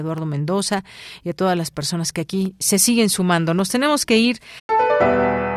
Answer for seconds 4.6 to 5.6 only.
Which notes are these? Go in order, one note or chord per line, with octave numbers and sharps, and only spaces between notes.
A4
B4
D5
E2 B2 G3 B3 B4 E5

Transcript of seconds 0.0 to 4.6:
Eduardo Mendoza y a todas las personas que aquí se siguen sumando. Nos tenemos que ir